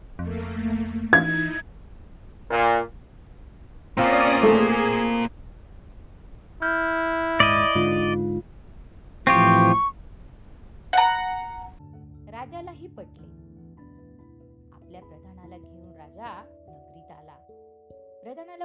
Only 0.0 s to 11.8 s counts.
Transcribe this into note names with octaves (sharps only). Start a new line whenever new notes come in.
F2 A3 A#3
E3 D#4 E4 G#6
A#2
A#2 A#3 C4 C#4 F4 D5 D#6
A3 G#4
E4 F6 G6
D#1 G#2 D5 D#5
G#2 D3 F4
A2 E3 F3 C4 F4 G4 C#6
F#5 A#5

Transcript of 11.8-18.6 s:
राजालाही पटले. आपल्या प्रधानाला घेऊन राजा नगरीत आला. प्रधानाला